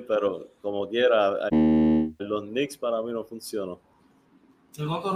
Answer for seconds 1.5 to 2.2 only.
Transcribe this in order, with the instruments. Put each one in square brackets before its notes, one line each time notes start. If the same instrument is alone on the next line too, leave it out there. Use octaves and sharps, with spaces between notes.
[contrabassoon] D#2